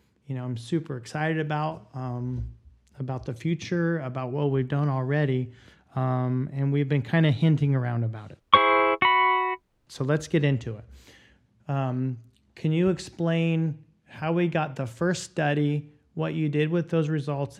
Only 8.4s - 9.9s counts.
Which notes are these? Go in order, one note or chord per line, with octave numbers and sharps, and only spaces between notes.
E4 G#4 C5 C#6
F#4 B5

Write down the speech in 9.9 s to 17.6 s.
So let's get into it. Um, can you explain how we got the first study, what you did with those results,